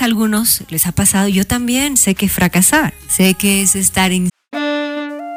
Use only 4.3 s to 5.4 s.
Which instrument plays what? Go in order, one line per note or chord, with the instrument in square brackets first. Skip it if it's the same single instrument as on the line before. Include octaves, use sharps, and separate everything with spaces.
[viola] D4 [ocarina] F5
[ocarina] D5
D5
F5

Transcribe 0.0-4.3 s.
algunos les ha pasado, yo también sé que fracasar, sé que es estar en